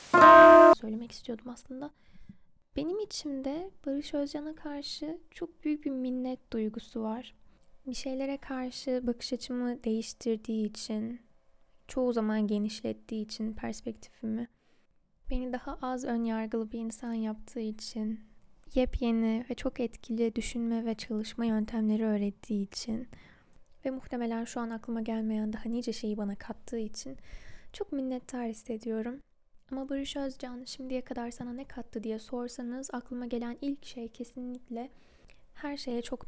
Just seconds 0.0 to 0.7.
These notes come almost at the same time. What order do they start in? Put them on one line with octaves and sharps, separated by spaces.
F4 E5 D#4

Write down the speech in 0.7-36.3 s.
söylemek istiyordum aslında. Benim içimde Barış Özcan'a karşı çok büyük bir minnet duygusu var. Bir şeylere karşı bakış açımı değiştirdiği için, çoğu zaman genişlettiği için perspektifimi Beni daha az ön yargılı bir insan yaptığı için yepyeni ve çok etkili düşünme ve çalışma yöntemleri öğrettiği için ve muhtemelen şu an aklıma gelmeyen daha nice şeyi bana kattığı için çok minnettar hissediyorum. Ama Barış Özcan şimdiye kadar sana ne kattı diye sorsanız aklıma gelen ilk şey kesinlikle her şeye çok